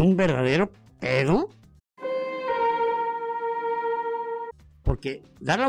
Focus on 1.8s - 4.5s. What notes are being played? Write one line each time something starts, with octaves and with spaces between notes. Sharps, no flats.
C5
A#4
A#4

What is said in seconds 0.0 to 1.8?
un verdadero pedo,